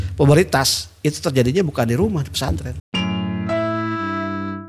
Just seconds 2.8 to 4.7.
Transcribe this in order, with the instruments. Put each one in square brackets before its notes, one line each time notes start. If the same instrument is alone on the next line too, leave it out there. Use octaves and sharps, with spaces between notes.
[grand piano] F#2 D7 F7 [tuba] A2
[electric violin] E4 [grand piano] E5
[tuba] G2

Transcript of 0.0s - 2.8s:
pemberitas itu terjadinya bukan di rumah di pesantren.